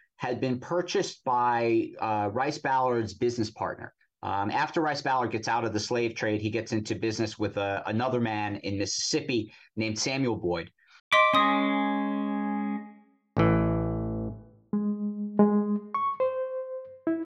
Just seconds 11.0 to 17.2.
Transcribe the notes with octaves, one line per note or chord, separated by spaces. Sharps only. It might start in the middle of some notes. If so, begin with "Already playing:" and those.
D#5 C6 D6 B6
G#3 C#4 C6 D#6
A1 E3
G#3
G#3
C#6
C5
E4